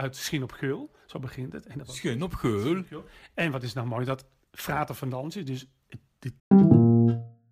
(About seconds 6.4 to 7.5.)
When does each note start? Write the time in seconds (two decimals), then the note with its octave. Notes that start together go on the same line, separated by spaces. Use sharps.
6.51 G3
6.61 E3
6.71 A#2